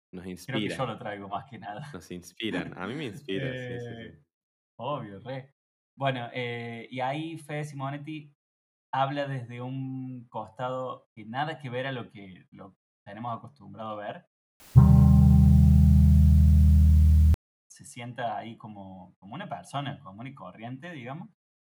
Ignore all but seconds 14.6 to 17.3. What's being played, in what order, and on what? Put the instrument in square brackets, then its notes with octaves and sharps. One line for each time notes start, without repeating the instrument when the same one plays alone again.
[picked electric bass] D#1 C3 D#3 G3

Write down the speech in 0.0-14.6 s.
Nos inspira. Creo que yo lo traigo más que nada. Nos inspiran. A mí me inspira, sí, sí, eh, Obvio, re. Bueno, y ahí Fede Simonetti habla desde un costado que nada que ver a lo que lo tenemos acostumbrado a ver.